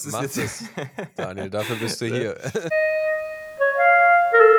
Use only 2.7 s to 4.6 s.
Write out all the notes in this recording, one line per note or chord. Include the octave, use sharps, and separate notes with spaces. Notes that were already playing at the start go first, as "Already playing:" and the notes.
Already playing: D#5
C#5
F5
A#4
A4